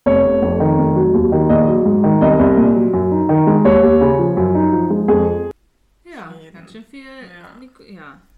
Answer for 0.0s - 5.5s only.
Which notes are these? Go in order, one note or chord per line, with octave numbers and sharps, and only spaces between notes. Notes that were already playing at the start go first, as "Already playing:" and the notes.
F1 C#5
F1
F2
D#3
F1
F#3
D#2
D#3
A#1 D#5
F#3
G#2
D#3
C2 D#5
C2
A#2
F#3
F#2
D#4
D#3
G#3
D#2 C#5
D#2
C#3
F3
F#2
D#4
F3
G#3
F2 G#4